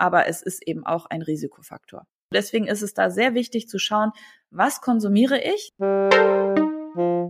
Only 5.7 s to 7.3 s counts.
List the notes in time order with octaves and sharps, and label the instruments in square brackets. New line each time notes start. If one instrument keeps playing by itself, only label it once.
[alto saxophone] G3
[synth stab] A4 A#4 C5
D#4
[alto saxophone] F3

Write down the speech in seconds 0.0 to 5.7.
aber es ist eben auch ein Risikofaktor. Deswegen ist es da sehr wichtig zu schauen, was konsumiere ich?